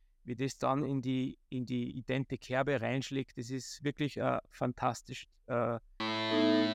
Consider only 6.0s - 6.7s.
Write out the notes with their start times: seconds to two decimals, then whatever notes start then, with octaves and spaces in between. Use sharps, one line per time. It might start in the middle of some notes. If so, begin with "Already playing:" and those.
Already playing: A2
6.29 B3 D#4 A4 E5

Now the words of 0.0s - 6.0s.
wie das dann in die, in die idente Kerbe reinschlägt, das ist wirklich äh, fantastisch, äh,